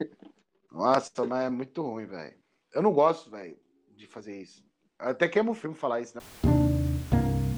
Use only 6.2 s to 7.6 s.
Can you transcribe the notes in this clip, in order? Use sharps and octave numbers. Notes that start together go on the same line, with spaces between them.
D#2 C3 G#3 D4
C2 G2 A#3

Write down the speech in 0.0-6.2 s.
Nossa, mas é muito ruim, velho. Eu não gosto, velho de fazer isso. Até queimo o filme falar isso, né?